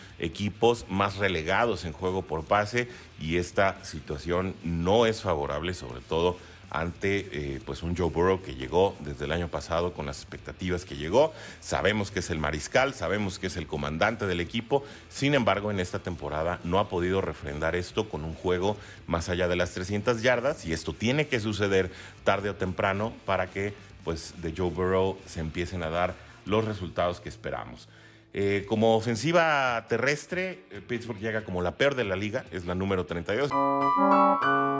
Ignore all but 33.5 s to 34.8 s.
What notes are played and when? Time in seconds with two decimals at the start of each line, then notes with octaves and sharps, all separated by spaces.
33.51 C#3 B5 D6
33.81 B5 D6
33.97 G3 C#4
34.11 C#6 E6
34.42 C#3 D6 F#6